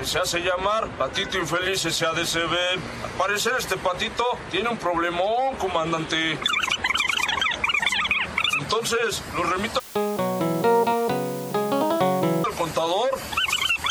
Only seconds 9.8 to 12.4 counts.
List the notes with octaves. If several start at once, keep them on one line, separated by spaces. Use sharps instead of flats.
G#3 G#4
B2 F#3 F#4
E3 E4
A#3 A#4
A#3 A#4
C#3 F#3 B3 B4
G#3 G#4
C#4
D#4
E4
C#3 F#3 F#4
E3 E4